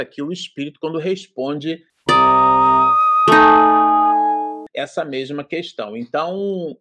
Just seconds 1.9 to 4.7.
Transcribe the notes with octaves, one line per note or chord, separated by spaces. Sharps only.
C2 C3 D5 A#5 D#6
A3 D#4 G#5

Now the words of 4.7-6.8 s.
essa mesma questão. Então,